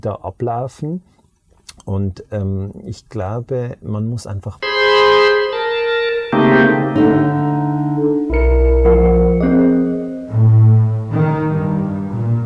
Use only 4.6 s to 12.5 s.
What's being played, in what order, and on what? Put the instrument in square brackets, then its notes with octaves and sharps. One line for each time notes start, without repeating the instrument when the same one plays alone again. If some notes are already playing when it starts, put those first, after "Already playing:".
[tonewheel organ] G#4 C5 B5 C6
A#4 A5
C#3 A3 A#3 C4 D#4 G4
[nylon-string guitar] D3 A3 D#4
[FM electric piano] B1 C#7 [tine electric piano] E4 A#4
[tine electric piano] F3 [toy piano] A#4 F#5
[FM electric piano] C4 D#5 [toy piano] G#4 C5 C#5
[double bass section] A2
D#3
G2
A#2